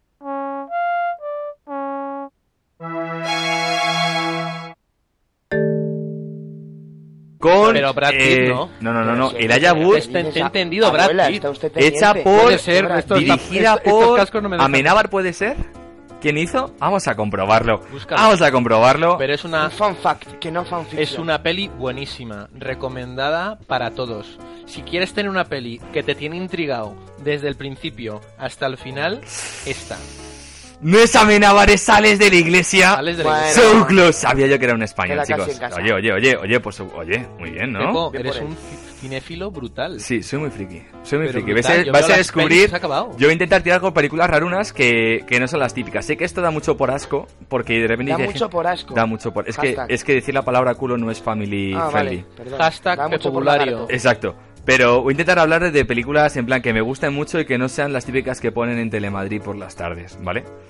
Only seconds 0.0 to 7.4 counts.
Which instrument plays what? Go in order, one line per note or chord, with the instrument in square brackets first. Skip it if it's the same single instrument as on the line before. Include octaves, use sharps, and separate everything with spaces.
[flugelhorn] C#4
F5
D5
C#4
[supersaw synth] E3 E5
[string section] F5 G#5 C#6
[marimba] D#3 A3 G4 A4 D5 A6